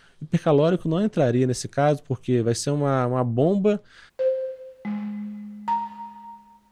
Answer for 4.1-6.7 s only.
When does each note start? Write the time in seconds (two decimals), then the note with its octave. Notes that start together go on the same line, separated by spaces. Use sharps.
4.19 C5
4.85 G#3
5.68 A#5